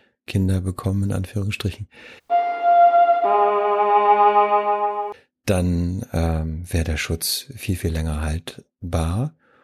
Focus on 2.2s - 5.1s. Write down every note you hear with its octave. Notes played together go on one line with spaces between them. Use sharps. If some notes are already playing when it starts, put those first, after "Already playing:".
F5
G#3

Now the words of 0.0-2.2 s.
Kinder bekommen, in Anführungsstrichen,